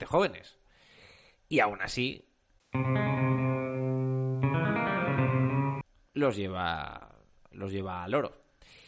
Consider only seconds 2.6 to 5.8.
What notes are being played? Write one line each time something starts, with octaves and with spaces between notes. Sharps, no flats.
C3
C3
G#3
C#3
C3
C3
C#3
E3
G#3
A#3
G3
F3
C#3
C3
C3
C#3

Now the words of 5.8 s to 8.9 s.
los lleva, los lleva al oro.